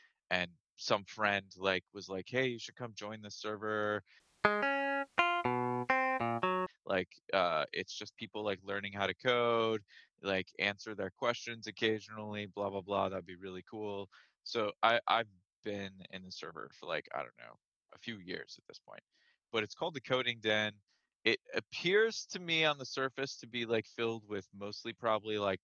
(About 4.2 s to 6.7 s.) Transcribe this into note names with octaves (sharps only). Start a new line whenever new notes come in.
G#3
C#4
F4
B2
C4
A#2
F#3